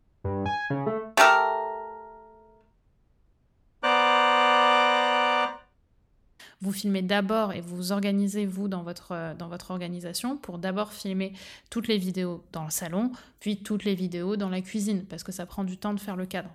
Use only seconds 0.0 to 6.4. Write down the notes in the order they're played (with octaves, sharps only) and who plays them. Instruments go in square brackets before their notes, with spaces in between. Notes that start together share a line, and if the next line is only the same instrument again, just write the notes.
[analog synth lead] G2
G#5
C#3
A3
[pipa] A3 G4 A4 A#4
[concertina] B3 C5 D5 A#5 D6 F#6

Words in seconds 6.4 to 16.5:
vous filmez d'abord et vous organisez, vous, dans dans votre organisation, pour d'abord filmer toutes les vidéos dans le salon, puis toutes les vidéos dans la cuisine, parce que ça prend du temps de faire le cadre.